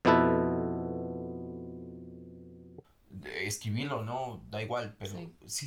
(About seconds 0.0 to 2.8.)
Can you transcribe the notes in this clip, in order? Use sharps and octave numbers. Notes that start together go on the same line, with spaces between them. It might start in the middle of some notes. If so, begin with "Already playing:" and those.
F2 B2 B3 E4 A4 B4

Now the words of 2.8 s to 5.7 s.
Escribirlo, ¿no? Da igual, pero sí.